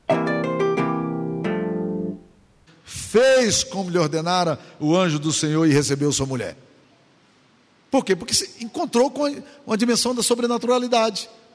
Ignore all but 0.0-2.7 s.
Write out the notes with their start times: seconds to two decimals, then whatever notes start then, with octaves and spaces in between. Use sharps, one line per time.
0.10 C3 E3 A#3 E5
0.27 D5
0.44 C5
0.60 G4
0.77 C3 E3 A#3 G4
1.44 G2 F3 A3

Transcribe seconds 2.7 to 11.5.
fez como lhe ordenara o anjo do Senhor e recebeu sua mulher. Por quê? Porque se encontrou com uma dimensão da sobrenaturalidade.